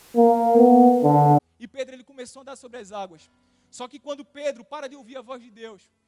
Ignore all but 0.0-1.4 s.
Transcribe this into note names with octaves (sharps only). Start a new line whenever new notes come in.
A#3
B3
D3